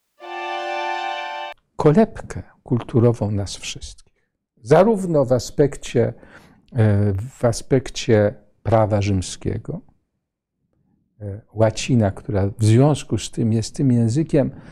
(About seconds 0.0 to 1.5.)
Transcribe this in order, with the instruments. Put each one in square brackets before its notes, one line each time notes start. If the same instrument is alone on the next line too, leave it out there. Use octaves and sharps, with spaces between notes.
[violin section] F4 D5 F#5 G5 A5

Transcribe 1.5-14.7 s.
kolebkę kulturową nas wszystkich. Zarówno w aspekcie, e, w aspekcie prawa rzymskiego, e, łacina, która w związku z tym jest tym językiem,